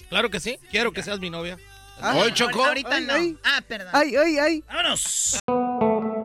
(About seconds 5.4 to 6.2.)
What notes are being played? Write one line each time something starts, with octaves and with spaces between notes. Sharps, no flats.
B3
A3
E5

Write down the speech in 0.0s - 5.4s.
Claro que sí. Quiero que seas mi novia. Ah, ¿Hoy, Choco? Ahorita no. Ah, perdón. Ay, ay, ay. Vámonos.